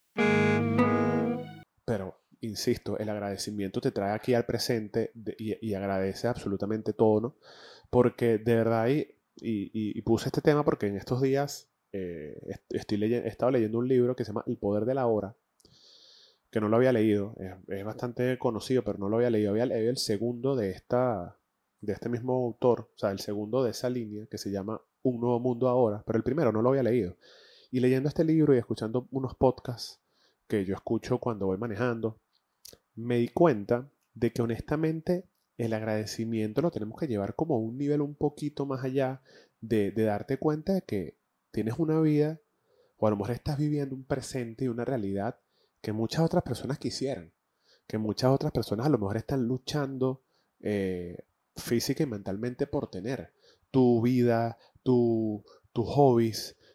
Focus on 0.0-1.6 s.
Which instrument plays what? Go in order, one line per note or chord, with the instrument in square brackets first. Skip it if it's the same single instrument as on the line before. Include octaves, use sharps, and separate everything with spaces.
[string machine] G#2 D#3 E4 [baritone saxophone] G#3 [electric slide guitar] A#3
[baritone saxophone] G#3 [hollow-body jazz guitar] B3
[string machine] F#5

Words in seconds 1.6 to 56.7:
pero insisto, el agradecimiento te trae aquí al presente y, agradece absolutamente todo, ¿no? Porque de verdad, y, y, puse este tema porque en estos días eh, estoy he estado leyendo un libro que se llama El Poder de la Hora, que no lo había leído, es, bastante conocido, pero no lo había leído, había leído el segundo de esta, de este mismo autor, o sea, el segundo de esa línea que se llama Un Nuevo Mundo Ahora, pero el primero no lo había leído. Y leyendo este libro y escuchando unos podcasts que yo escucho cuando voy manejando, me di cuenta de que honestamente el agradecimiento lo tenemos que llevar como un nivel un poquito más allá de, de darte cuenta de que tienes una vida o a lo mejor estás viviendo un presente y una realidad que muchas otras personas quisieran, que muchas otras personas a lo mejor están luchando eh, física y mentalmente por tener. Tu vida, tu, tus hobbies,